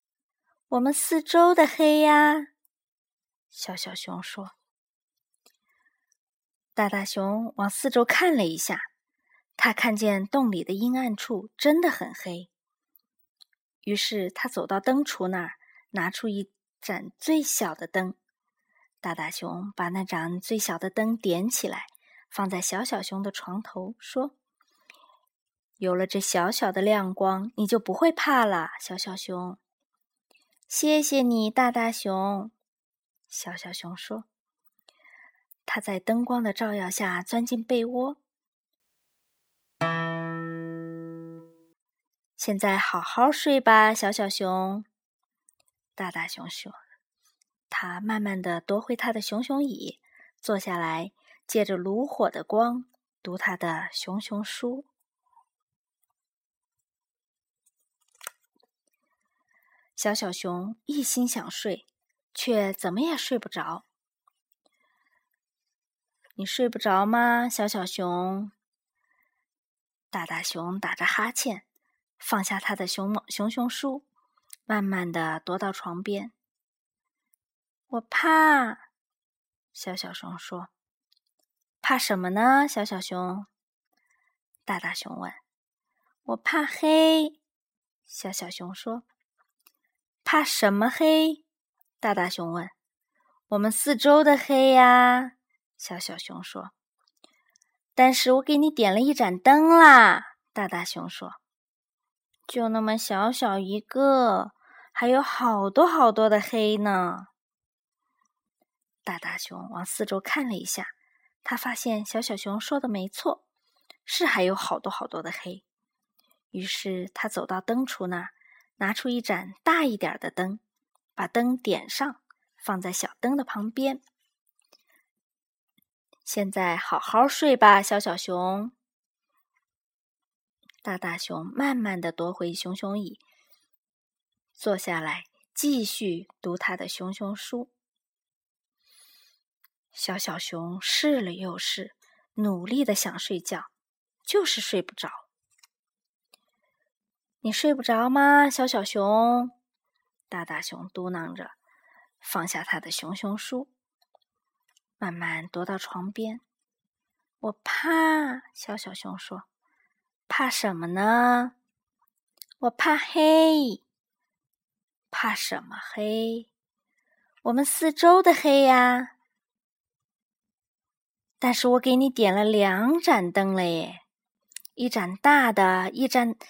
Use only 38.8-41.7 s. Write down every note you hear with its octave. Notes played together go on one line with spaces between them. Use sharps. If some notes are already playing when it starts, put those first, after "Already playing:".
E3 E4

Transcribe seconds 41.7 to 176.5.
现在好好睡吧，小小熊。”大大熊说：“他慢慢的夺回他的熊熊椅，坐下来，借着炉火的光读他的熊熊书。”小小熊一心想睡，却怎么也睡不着。你睡不着吗，小小熊？大大熊打着哈欠，放下他的熊熊熊书，慢慢的踱到床边。我怕，小小熊说。怕什么呢，小小熊？大大熊问。我怕黑，小小熊说。怕什么黑？大大熊问。我们四周的黑呀，小小熊说。但是我给你点了一盏灯啦，大大熊说。就那么小小一个，还有好多好多的黑呢。大大熊往四周看了一下，他发现小小熊说的没错，是还有好多好多的黑。于是他走到灯橱那儿。拿出一盏大一点的灯，把灯点上，放在小灯的旁边。现在好好睡吧，小小熊。大大熊慢慢的夺回熊熊椅，坐下来继续读他的熊熊书。小小熊试了又试，努力的想睡觉，就是睡不着。你睡不着吗，小小熊？大大熊嘟囔着，放下他的熊熊书，慢慢踱到床边。我怕，小小熊说：“怕什么呢？”我怕黑。怕什么黑？我们四周的黑呀。但是我给你点了两盏灯了耶。一盏大的，一盏